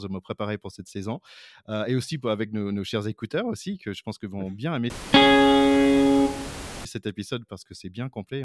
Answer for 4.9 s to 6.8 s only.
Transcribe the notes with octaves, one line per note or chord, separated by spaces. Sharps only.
C#4 G#4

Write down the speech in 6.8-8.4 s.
cet épisode parce que c'est bien complet.